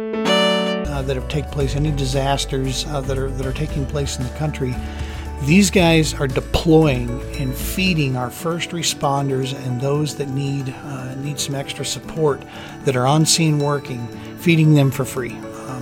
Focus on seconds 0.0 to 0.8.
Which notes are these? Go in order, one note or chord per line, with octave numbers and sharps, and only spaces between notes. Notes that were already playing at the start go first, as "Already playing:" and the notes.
Already playing: A3
A3
F#3 D5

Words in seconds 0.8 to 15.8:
uh, that have taken place any disasters uh, that are that are taking place in the country these guys are deploying and feeding our first responders and those that need uh, need some extra support that are on scene working feeding them for free.